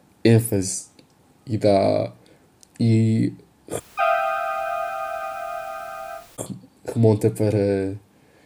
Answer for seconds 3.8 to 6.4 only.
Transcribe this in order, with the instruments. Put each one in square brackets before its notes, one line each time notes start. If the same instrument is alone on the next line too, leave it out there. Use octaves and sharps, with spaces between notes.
[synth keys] E5 F5 G5 D#6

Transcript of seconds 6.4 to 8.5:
remonta para